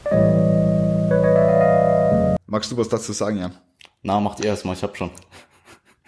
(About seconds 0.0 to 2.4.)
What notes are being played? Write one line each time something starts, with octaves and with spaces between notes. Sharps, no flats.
D5
B1 A2 E3 G3 C#5 D#5
B4 C#5
C#5 D#5
D5 E5
D#5 F5
D#5 F5
G1 F2 C#3 F#3 A3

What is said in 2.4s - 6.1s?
Magst du was dazu sagen, ja? Na, macht ihr erstmal, ich hab schon.